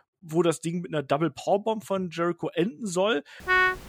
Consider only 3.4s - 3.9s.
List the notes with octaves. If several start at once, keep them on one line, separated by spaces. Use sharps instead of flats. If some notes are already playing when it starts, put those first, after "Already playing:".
F#4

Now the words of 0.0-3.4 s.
wo das Ding mit einer Double Powerbomb von Jericho enden soll.